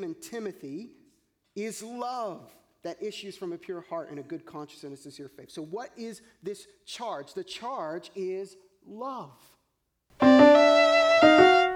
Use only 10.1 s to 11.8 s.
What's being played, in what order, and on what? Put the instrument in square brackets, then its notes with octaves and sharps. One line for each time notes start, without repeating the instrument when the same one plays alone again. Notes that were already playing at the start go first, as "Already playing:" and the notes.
[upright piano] C4 [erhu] D5
[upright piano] D4
[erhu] E5
[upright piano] D#4 [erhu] F5
[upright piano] F#4